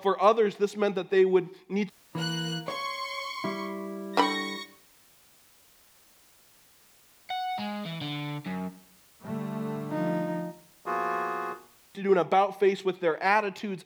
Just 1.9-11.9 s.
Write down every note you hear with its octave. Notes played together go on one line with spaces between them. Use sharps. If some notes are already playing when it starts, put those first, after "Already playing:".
E3 A#3 F#6
C#5 C6 C#6
G3 E4
D3 G4 B5 C#6 A#6
F#5
G#3
E3
D3
F#2
D3 G3 A3
F3 D#4
F3 A#3 B3 F4 F#4 G#4